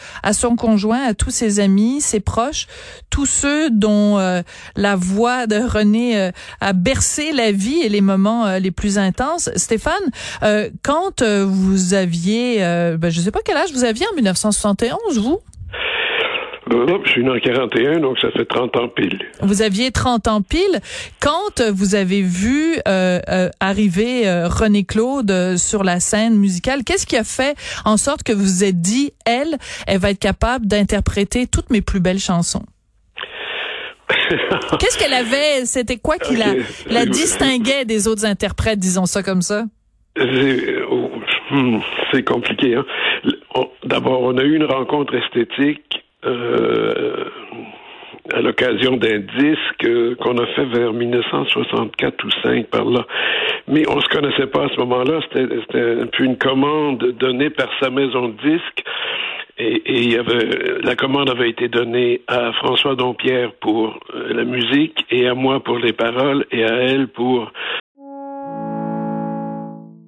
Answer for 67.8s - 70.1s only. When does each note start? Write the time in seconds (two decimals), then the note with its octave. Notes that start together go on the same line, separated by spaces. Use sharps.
67.98 C#4
68.48 E3 A3